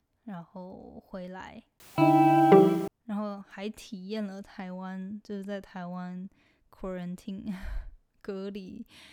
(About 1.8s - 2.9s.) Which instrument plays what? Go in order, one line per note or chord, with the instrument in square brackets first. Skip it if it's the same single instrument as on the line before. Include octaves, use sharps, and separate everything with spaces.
[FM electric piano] D3 D#4 [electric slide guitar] E4 [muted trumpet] G5
[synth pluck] F3 G3 G4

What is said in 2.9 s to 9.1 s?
然后还体验了台湾就是在台湾 quarantine 隔离